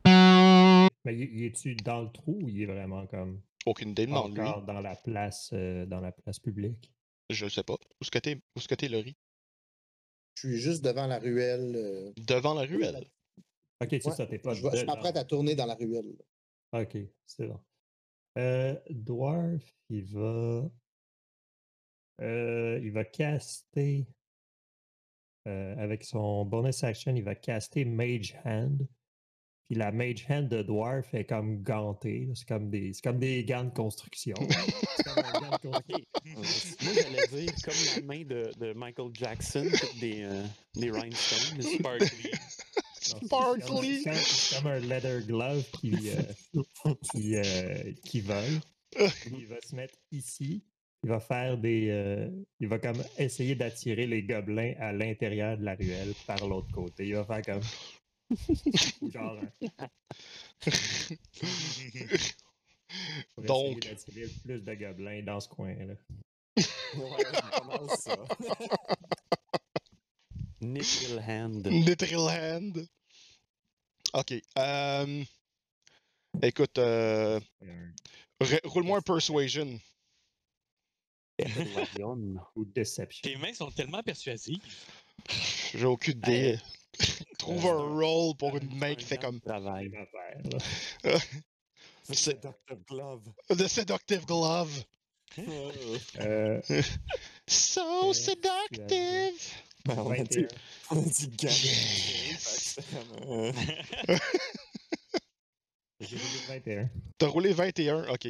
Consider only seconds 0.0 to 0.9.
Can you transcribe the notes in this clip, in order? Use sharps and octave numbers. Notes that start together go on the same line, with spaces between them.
F#3